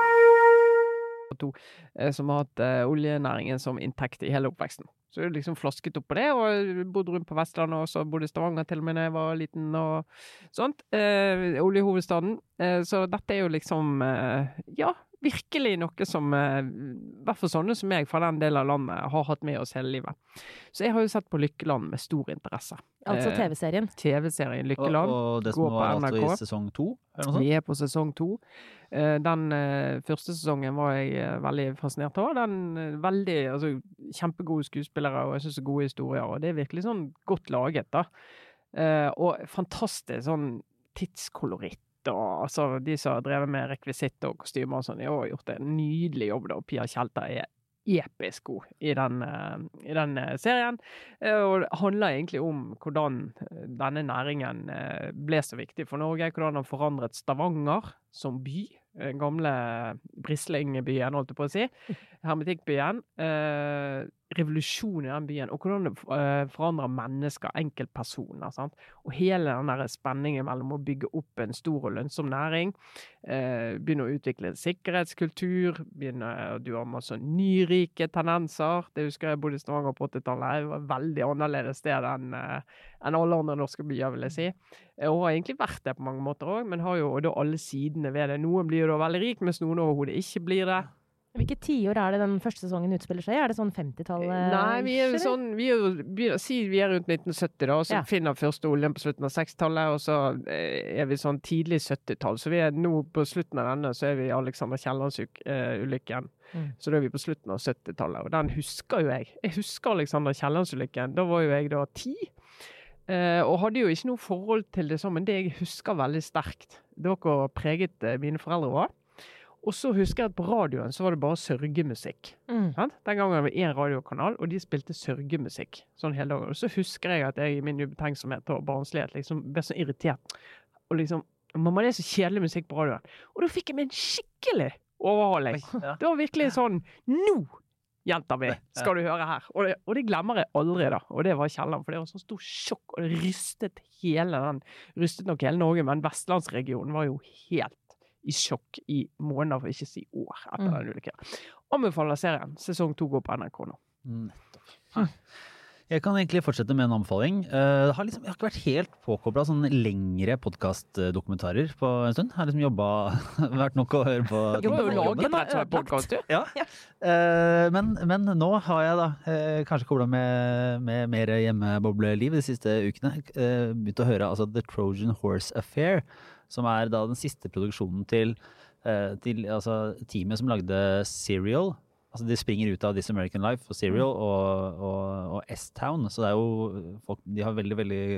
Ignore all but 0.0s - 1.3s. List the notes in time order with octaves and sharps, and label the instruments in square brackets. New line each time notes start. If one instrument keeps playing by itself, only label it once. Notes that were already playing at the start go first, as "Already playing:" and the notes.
Already playing: [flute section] A#4